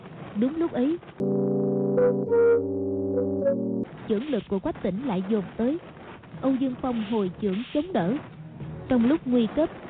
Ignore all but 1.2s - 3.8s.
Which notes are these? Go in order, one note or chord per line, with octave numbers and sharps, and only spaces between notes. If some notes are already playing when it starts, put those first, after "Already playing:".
Already playing: C#3 G3 B3
B4
G2 G3 C#4 A#4
B4
A#2 G3 A#3 C#4 C#5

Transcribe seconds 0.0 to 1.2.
Đúng lúc ấy